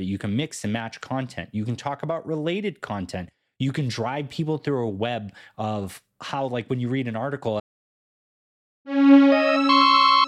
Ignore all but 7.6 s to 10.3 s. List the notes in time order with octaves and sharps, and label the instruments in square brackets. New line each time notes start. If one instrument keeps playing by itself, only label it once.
[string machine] C#4
[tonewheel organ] D#5 [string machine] E6
[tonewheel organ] C6 C#6